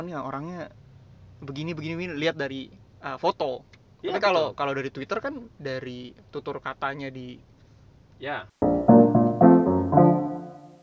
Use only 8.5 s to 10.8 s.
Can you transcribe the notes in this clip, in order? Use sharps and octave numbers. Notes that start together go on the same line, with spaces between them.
A#1
A#2 F#3 A#3 D4
A#2
F3 A3 C4 F4
F#2
D3 F3